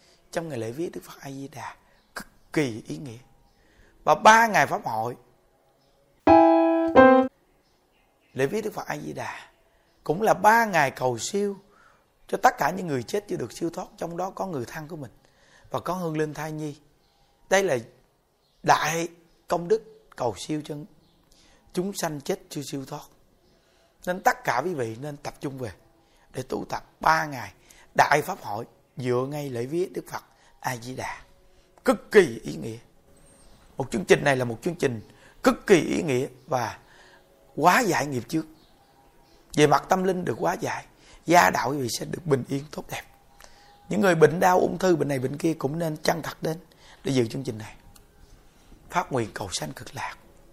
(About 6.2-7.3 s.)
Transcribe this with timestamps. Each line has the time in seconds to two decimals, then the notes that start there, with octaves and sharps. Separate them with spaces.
6.27 E4 G5 G#5
6.95 B3 C4 C5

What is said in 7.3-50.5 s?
lễ viết Đức Phật A Di Đà cũng là ba ngày cầu siêu cho tất cả những người chết chưa được siêu thoát, trong đó có người thân của mình và có hương linh thai nhi. Đây là đại công đức cầu siêu cho chúng sanh chết chưa siêu thoát. Nên tất cả quý vị nên tập trung về để tu tập ba ngày. Đại pháp hội dựa ngay lễ viết đức phật a di đà. Cực kỳ ý nghĩa. Một chương trình này là một chương trình cực kỳ ý nghĩa và quá giải nghiệp trước. Về mặt tâm linh được quá giải, gia đạo quý vị sẽ được bình yên tốt đẹp. Những người bệnh đau ung thư, bệnh này bệnh kia cũng nên chăng thật đến để dự chương trình này phát nguyện cầu sanh cực lạc.